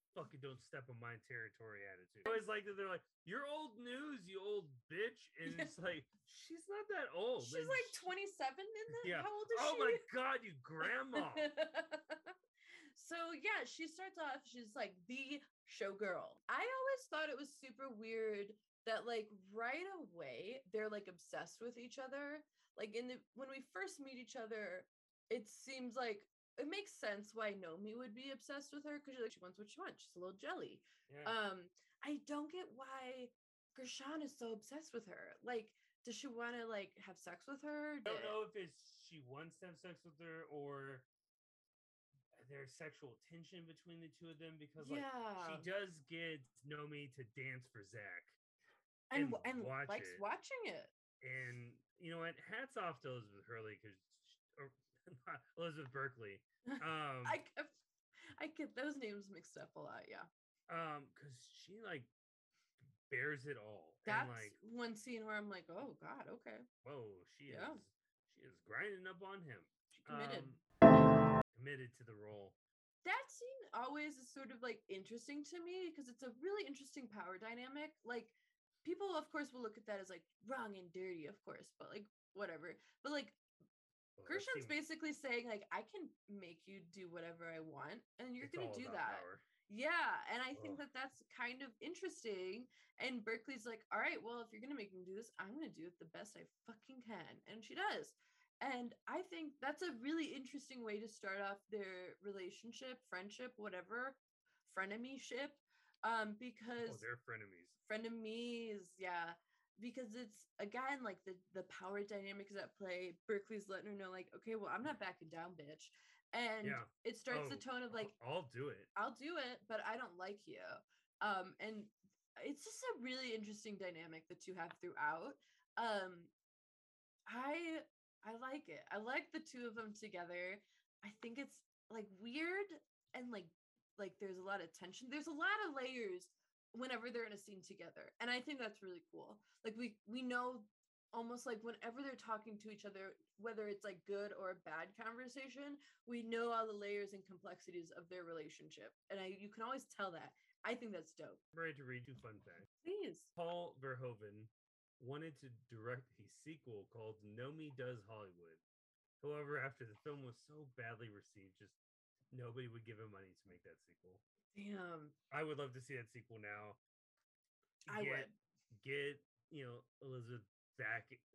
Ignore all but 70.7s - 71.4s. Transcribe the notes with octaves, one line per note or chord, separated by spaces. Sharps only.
E2 C3 D#3 A3 C4 E5